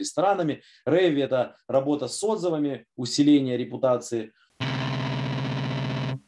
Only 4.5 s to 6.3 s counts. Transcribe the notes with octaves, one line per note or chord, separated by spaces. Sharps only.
D2 C3